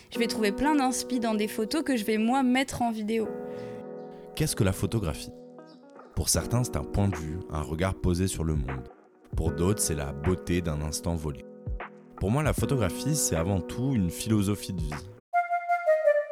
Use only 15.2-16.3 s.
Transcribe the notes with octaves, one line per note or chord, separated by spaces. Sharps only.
F5
F5
F5
D#5
D5